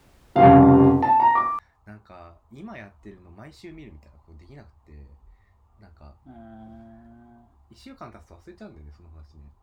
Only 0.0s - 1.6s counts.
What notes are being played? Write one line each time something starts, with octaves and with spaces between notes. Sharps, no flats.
F1 F2 C#3 G3 F5
A5
A#5
D6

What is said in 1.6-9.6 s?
なんか今やってるの毎週見るみたいなことできなくてなんかうーん。1週間経つと忘れちゃうんだよねその話ね。